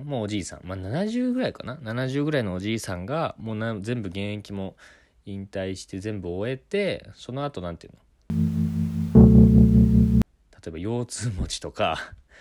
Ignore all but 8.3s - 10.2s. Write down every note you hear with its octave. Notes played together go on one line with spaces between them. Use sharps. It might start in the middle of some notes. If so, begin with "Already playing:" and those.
Already playing: F#2 E3 A3
C#2 B2 F#3 A3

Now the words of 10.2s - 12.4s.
例えば腰痛持ちとか、